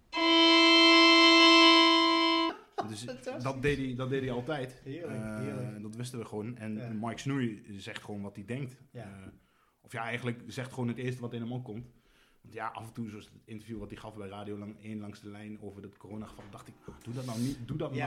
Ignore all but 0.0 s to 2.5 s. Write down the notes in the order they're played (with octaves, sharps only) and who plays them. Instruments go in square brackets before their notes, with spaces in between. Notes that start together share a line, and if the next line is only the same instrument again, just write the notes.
[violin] E4 C6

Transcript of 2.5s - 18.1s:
Dus dat deed, hij, dat deed hij altijd. Heerlijk, Eh. Dat wisten we gewoon. En Ja. Mike Snoei zegt gewoon wat hij denkt. Ja. Eh, of ja, eigenlijk zegt gewoon het eerste wat in hem opkomt. Want ja, af en toe, zoals het interview wat hij gaf bij Radio lang, 1 langs de lijn over het coronageval, dacht ik, ah, doe dat nou niet. Doe dat Ja.